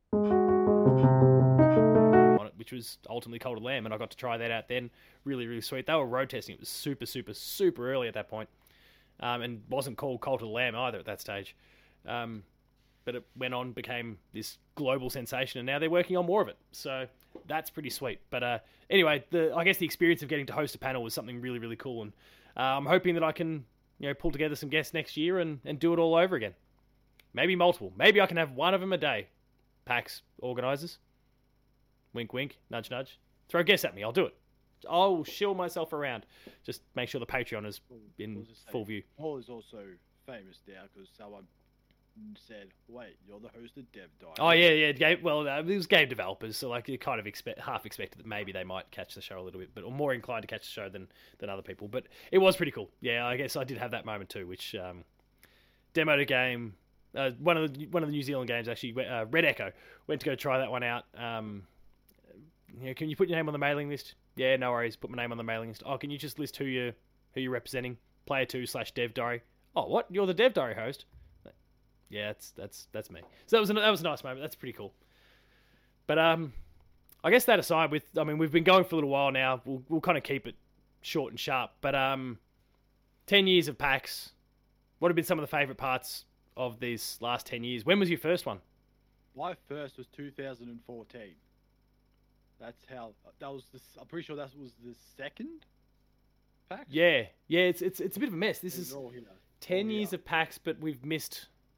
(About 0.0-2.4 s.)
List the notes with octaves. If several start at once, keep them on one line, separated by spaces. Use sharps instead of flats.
G#3
F#4
F#4
G#3
C3
C3
C3
C3
D#4
A3
A3
F#4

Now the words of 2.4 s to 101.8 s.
on it, which was ultimately Cult of the Lamb, and I got to try that out then. Really, really sweet. They were road testing. It was super, super, super early at that point um, and wasn't called Cult of the Lamb either at that stage. Um, but it went on, became this global sensation, and now they're working on more of it. So that's pretty sweet. But uh, anyway, the I guess the experience of getting to host a panel was something really, really cool, and uh, I'm hoping that I can you know pull together some guests next year and, and do it all over again. Maybe multiple. Maybe I can have one of them a day. PAX organisers. Wink, wink. Nudge, nudge. Throw guests at me. I'll do it. I'll shill myself around. Just make sure the Patreon is in was it say? full view. Paul is also famous now because someone said, "Wait, you're the host of Dev Dive." Oh yeah, yeah. Game, well, uh, it was game developers, so like you kind of expect half expected that maybe they might catch the show a little bit, but or more inclined to catch the show than than other people. But it was pretty cool. Yeah, I guess I did have that moment too, which um, demoed a game. Uh, one of the one of the New Zealand games actually, uh, Red Echo, went to go try that one out. Um, know, can you put your name on the mailing list? Yeah, no worries. Put my name on the mailing list. Oh, can you just list who you who you're representing? Player two slash Dev Diary. Oh, what? You're the Dev Diary host. Yeah, that's that's that's me. So that was a, that was a nice moment. That's pretty cool. But um, I guess that aside, with I mean we've been going for a little while now. We'll we'll kind of keep it short and sharp. But um, ten years of PAX. What have been some of the favourite parts of these last ten years? When was your first one? My first was 2014. That's how. That was the. I'm pretty sure that was the second. Pack. Yeah, yeah. It's it's it's a bit of a mess. This These is are all here. ten years yeah. of PAX, but we've missed